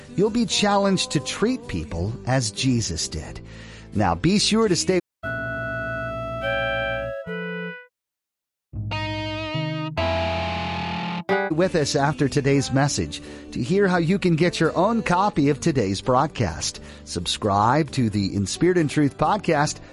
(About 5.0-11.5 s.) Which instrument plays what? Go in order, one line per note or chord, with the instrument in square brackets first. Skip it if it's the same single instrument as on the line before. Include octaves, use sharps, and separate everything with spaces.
[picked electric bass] B1 A#2 C#4 [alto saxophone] E5 [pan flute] F#6
[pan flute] C#5 [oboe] G5
[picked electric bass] F3 [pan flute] A4 [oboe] B4
[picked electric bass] A#1 G#2
[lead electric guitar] D#4
[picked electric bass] C3 D#3
[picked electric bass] F2 B3 [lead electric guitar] F3 G#3 [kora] E4
[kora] G3 G#4 F#5